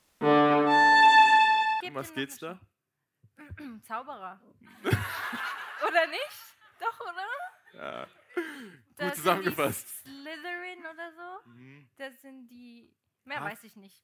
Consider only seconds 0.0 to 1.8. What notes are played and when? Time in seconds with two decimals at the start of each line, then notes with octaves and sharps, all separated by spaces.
0.22 D3
0.69 A5